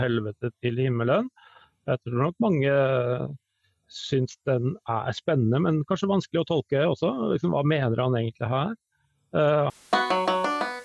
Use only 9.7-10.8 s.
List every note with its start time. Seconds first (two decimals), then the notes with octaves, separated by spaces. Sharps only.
9.93 B3 F#4
10.10 F#3
10.28 F#3
10.44 D4
10.61 B3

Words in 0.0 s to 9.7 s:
helvete til himmelen. Jeg tror nok mange syns den er spennende, men kanskje vanskelig å tolke også. Liksom, hva mener han egentlig her? Uh,